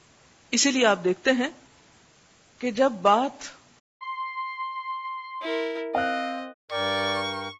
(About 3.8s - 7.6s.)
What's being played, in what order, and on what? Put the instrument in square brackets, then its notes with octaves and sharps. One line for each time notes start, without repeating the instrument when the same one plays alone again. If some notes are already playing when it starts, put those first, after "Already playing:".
[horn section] C6
[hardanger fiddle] E4 A#4
[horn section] C4 [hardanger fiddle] D#5 [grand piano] F5 F#6
[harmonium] G2 A#4 G5 [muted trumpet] D5 [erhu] C#6